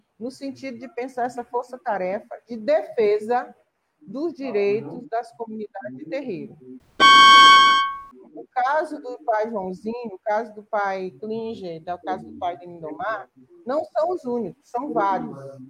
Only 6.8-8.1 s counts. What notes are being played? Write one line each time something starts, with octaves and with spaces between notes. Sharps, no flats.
C#6 G6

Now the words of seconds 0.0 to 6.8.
no sentido de pensar essa força-tarefa de defesa dos direitos das comunidades de terreiro.